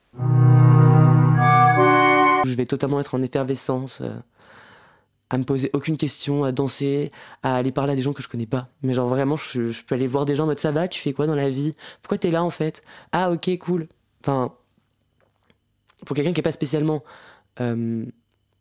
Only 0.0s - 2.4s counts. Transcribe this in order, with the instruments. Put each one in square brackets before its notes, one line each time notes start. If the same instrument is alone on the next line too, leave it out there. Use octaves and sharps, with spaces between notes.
[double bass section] B2 D#3
[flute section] F#5 D6 G#6
D4 F#4 C6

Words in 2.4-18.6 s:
je vais totalement être en effervescence, euh, à me poser aucune question, à danser, à aller parler à des gens que je connais pas. Mais genre vraiment, je, peux aller voir des gens en mode ça va, tu fais quoi dans la vie? Pourquoi t'es là en fait? Ah ok, cool. Enfin, pour quelqu'un qui est pas spécialement... Euh,